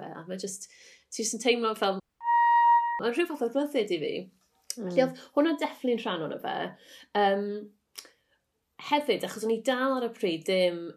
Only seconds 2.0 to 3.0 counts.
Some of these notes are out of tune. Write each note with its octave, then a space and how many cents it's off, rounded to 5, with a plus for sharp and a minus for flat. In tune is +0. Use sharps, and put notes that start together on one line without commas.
A#5 +20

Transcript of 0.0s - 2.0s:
A mae just... Ti'n just yn teimlo fel...